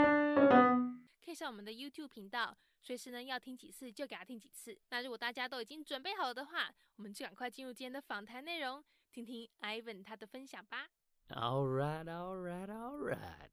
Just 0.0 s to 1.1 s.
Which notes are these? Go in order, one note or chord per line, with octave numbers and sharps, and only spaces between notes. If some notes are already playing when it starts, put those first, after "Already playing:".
Already playing: D4
C#4
B3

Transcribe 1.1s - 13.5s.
可以上我们的 YouTube 频道，随时呢要听几次就给他听几次。那如果大家都已经准备好了的话，我们就赶快进入今天的访谈内容，听听 Ivan 他的分享吧。All right, all right, all right.